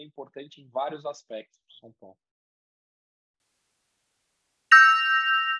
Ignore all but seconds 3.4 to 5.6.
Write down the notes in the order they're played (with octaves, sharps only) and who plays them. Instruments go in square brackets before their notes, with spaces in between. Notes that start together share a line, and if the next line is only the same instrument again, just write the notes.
[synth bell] E6 G6 A#6 F7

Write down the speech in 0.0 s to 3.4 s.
é importante em vários aspectos para São Paulo.